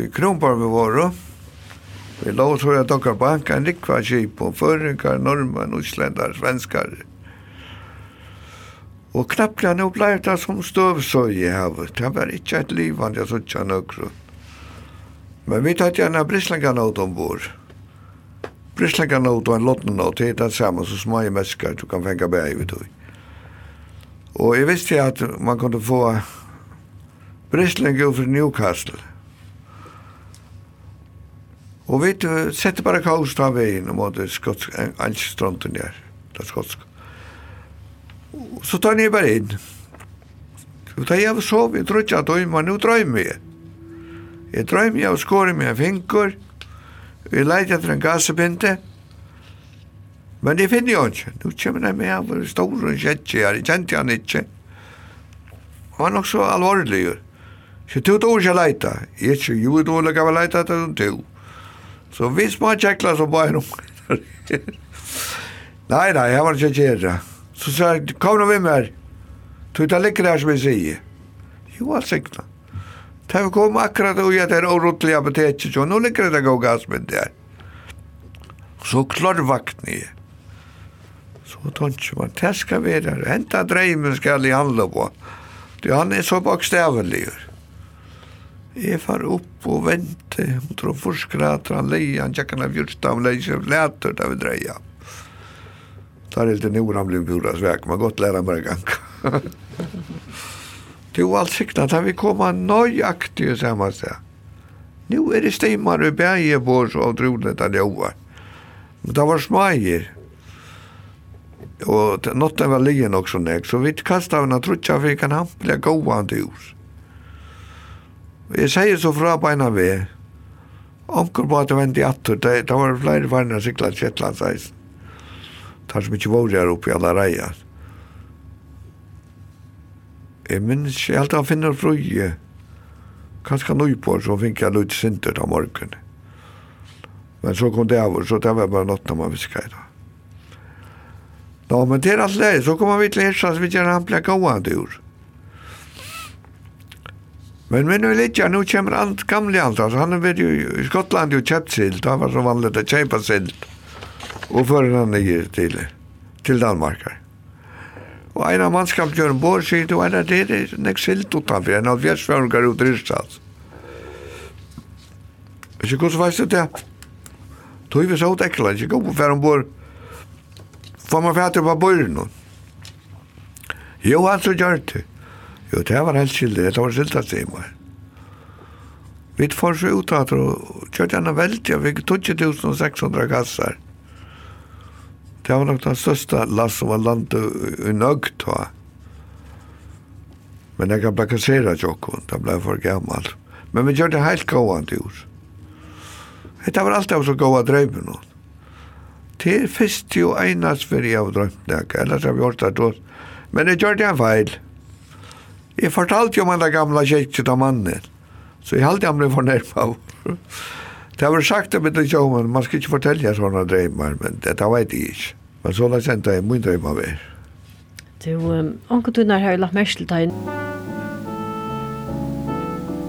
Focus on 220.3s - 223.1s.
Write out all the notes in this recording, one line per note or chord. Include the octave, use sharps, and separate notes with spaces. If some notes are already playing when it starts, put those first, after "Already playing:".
Already playing: G#2 F#3 C#4
G#2 F#3 C#4 D4
A2 E3 G#3 C#4 D4
A2 E3 G#3 C#4 A4
C#2 C#3 E3 A3 C#4
C#2 C#3 E3 A3 C#4
F#2 E3 B3 D4 A4
E3 B3 D4